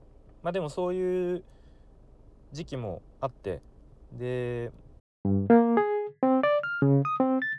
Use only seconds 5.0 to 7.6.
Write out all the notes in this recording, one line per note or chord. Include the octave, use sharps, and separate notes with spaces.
G2
A#3
G#4
C4
D5
F6
C#3
D#6
C4
A6